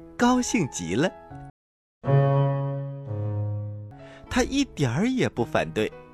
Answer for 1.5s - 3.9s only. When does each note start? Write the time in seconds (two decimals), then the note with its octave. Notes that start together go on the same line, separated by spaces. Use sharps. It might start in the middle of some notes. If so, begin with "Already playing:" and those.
2.04 C#3
3.06 G#2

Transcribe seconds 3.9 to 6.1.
他一点儿也不反对，